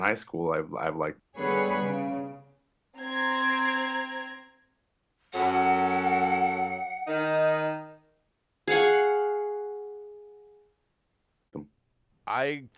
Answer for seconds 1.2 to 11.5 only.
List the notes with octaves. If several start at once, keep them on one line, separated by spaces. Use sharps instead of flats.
D3 G3 B3 G#4 B4 C#5
C#3
C4 A#5 G#6
F#2 F#3 A4 F#5
D#3 D#4
G#4 F5 F#5 C#6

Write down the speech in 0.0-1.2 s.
high school. I've I've liked